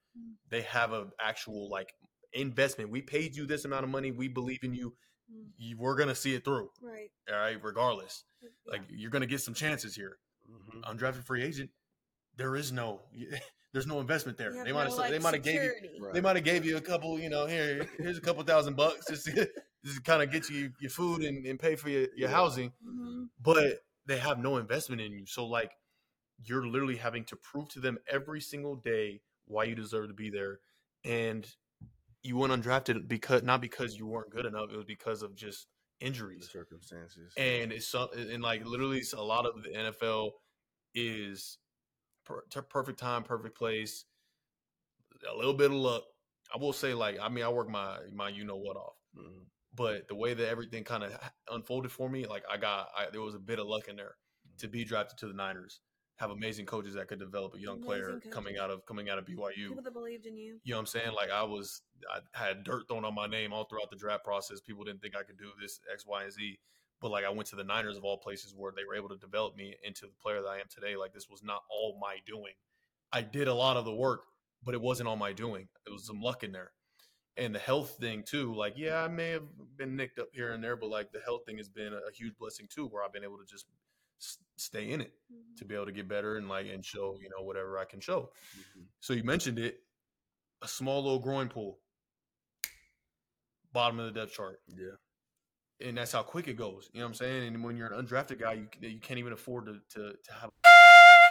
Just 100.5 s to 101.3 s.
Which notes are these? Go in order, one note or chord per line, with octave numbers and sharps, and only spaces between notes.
F5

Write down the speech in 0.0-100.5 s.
Mhm. They have a actual like investment. We paid you this amount of money. We believe in you. Mm. you we're gonna see it through. Right. All right, regardless. Yeah. Like you're gonna get some chances here. Mhm. Undrafted free agent, there is no there's no investment there. They might no, have like, they might have gave you. Right. they might have gave you a couple, you know, here here's a couple thousand bucks just to, just to kind of get you your food and, and pay for your, your Yeah. housing, Mhm. but they have no investment in you. So like you're literally having to prove to them every single day why you deserve to be there. And you went undrafted because not because you weren't good enough, it was because of just injuries circumstances. and it's some and like literally a lot of the NFL is per, perfect time, perfect place, a little bit of luck. I will say, like, I mean, I work my my you know what off, Mhm. but the way that everything kind of unfolded for me, like, I got I, there was a bit of luck in there to be drafted to the Niners, have amazing coaches that could develop a young player Amazing coming out of coming out of BYU. People that believed in you. You know what I'm saying? Like I was, I had dirt thrown on my name all throughout the draft process. People didn't think I could do this X, Y, and Z. But like I went to the Niners of all places where they were able to develop me into the player that I am today. Like this was not all my doing. I did a lot of the work, but it wasn't all my doing. It was some luck in there. And the health thing too, like, yeah, I may have been nicked up here and there, but like the health thing has been a huge blessing too, where I've been able to just s- stay in it Mhm. to be able to get better and like and show, you know, whatever I can show. Mhm. So you mentioned it, a small little groin pull, bottom of the depth chart, Yeah. and that's how quick it goes. You know what I'm saying? And when you're an undrafted guy, you you can't even afford to to, to have